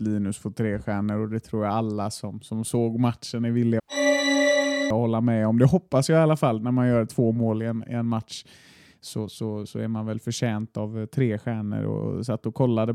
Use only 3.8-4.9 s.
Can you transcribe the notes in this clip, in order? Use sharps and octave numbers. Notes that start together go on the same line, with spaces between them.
C#4 D5 B6